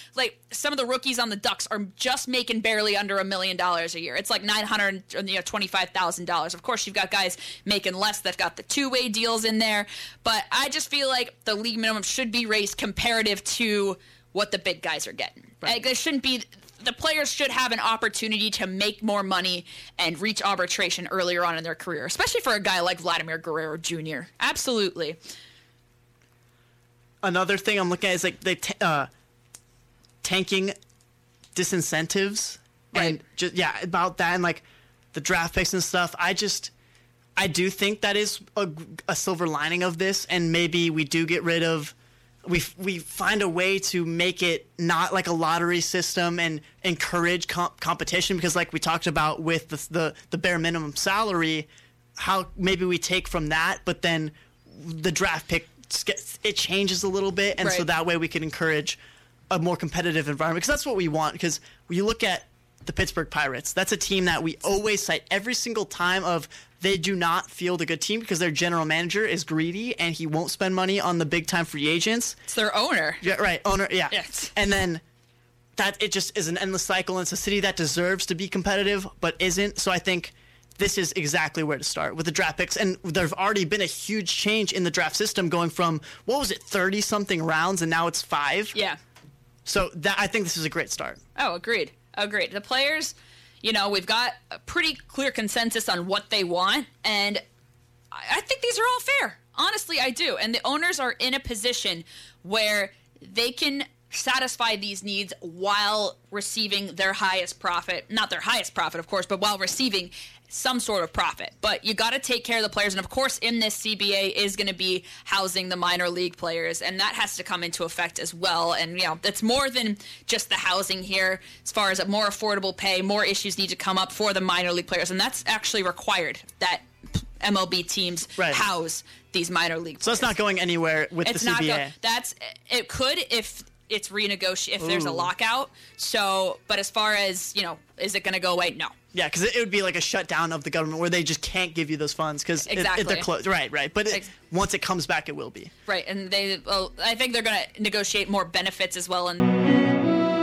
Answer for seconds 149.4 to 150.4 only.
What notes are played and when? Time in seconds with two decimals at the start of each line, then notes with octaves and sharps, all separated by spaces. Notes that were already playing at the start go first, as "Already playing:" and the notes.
Already playing: B2 F#3 B3
149.62 C#4
150.02 E4